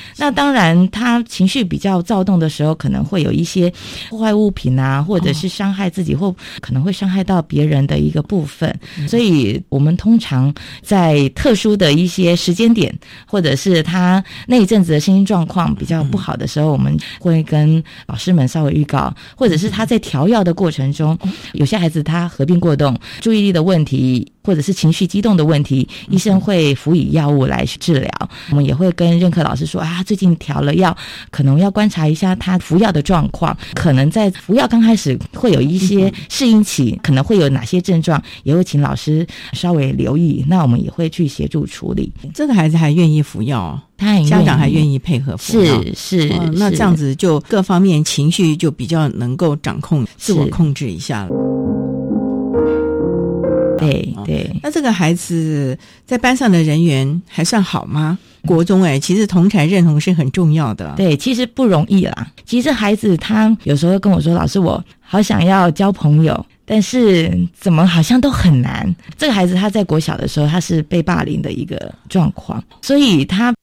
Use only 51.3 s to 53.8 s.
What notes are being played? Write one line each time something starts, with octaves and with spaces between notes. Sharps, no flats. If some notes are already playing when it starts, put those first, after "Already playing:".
Already playing: C#2 C#3 G#3 C4 A#4 C5
C#2
C#3 G#3 C4
D#2 A#4
C#3 F3
D#2 C5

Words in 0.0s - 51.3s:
那当然。他情绪比较躁动的时候，可能会有一些破坏物品啊，或者是伤害自己，或可能会伤害到别人的一个部分。所以，我们通常在特殊的一些时间点，或者是他那一阵子的身心状况比较不好的时候，我们会跟老师们稍微预告，或者是他在调药的过程中，有些孩子他合并过动、注意力的问题。或者是情绪激动的问题，医生会辅以药物来治疗。我们也会跟任课老师说啊，最近调了药，可能要观察一下他服药的状况。可能在服药刚开始会有一些适应期，可能会有哪些症状，也会请老师稍微留意。那我们也会去协助处理。这个孩子还愿意服药。他家长还愿意配合辅导，是是，那这样子就各方面情绪就比较能够掌控、自我控制一下了。